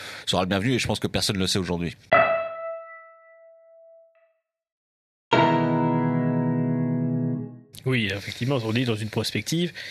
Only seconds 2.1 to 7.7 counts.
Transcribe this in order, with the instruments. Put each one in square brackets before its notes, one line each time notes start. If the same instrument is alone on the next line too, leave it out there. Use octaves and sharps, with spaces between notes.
[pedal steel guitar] E5 E6
[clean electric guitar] B2 D#3 E3 G#3 E4 A#4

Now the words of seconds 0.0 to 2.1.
sera le bienvenu et je pense que personne ne le sait aujourd'hui.